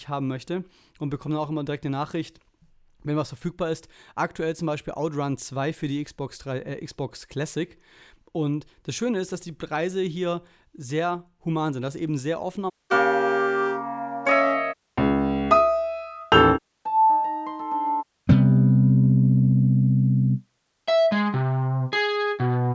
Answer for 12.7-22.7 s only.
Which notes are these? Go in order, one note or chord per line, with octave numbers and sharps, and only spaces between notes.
C#3 A#3 G4
C#4 C#5 D#5 E5
C#2
E5 D#6
A1 D#2 A4 E6 G6 F7
A5
D#4
A#5
C6
A4
D4
D4
C3 G3 B3
E5
G#3
C3
G#4
B2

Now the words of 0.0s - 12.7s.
ich haben möchte und bekomme dann auch immer direkt eine Nachricht, wenn was verfügbar ist. Aktuell zum Beispiel Outrun 2 für die Xbox, 3, äh, Xbox Classic. Und das Schöne ist, dass die Preise hier sehr human sind, dass eben sehr offener